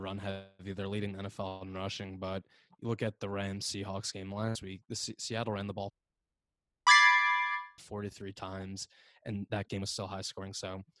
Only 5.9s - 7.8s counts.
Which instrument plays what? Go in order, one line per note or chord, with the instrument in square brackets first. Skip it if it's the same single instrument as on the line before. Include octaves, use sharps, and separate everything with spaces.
[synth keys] B5 D6 G#6 A6 C7